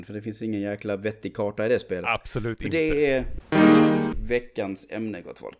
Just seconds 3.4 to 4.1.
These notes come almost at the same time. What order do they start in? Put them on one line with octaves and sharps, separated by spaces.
D#3 G3 D#4 A#3 G#3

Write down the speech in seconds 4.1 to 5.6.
veckans ämne, gott folk.